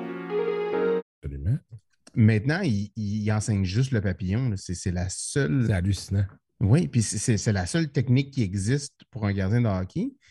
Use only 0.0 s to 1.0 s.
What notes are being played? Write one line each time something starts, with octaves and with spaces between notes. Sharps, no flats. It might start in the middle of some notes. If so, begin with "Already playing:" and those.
Already playing: F3 A#3 C#4 F#4
G#4
A#4
G#4
F#3 C4 D#4 G#4 A#4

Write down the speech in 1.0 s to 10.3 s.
Absolument. Maintenant, il, il enseigne juste le papillon. C'est la seule. C'est hallucinant. Oui, puis c'est- la seule technique qui existe pour un gardien de hockey.